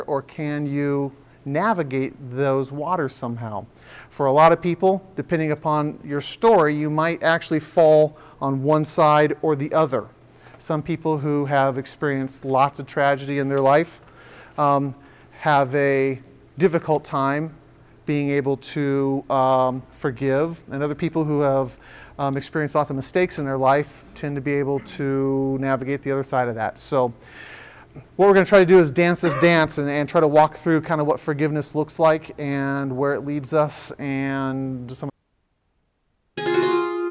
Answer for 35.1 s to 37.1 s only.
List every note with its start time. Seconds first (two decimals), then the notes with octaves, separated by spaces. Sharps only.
36.37 G#4
36.46 F4
36.54 F#4
36.62 F4